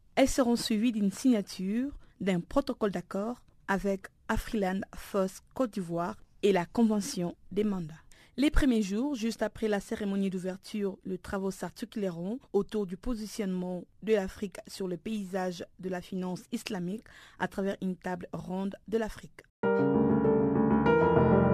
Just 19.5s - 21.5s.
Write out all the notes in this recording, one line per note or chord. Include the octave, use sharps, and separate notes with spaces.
G3 A#4
C#3
D2
D2
G3 A4
C#3
D2
D2
E3 A#4
F2
F1
G3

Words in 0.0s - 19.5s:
Elles seront suivies d'une signature d'un protocole d'accord avec Afriland First Côte d'Ivoire et la Convention des mandats. Les premiers jours, juste après la cérémonie d'ouverture, les travaux s'articuleront autour du positionnement de l'Afrique sur le paysage de la finance islamique à travers une table ronde de l'Afrique.